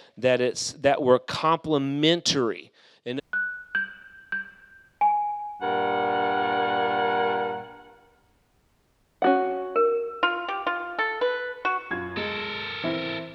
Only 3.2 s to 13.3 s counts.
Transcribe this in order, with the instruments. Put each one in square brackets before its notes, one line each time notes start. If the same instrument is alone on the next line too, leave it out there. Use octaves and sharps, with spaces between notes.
[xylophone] F#6
G6
G6
G#5
[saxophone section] G2 A#2 A#4 F#5
[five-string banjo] C#4 F#4 F#5
[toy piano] A#4
[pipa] F4
G4
F4
A4
B4
F#4
[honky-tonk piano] F#2 F4 G#6
[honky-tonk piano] G#3 [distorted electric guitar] A4 A#4
[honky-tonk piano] E3 C4 E4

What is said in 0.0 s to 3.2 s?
that it's that we're complementary. In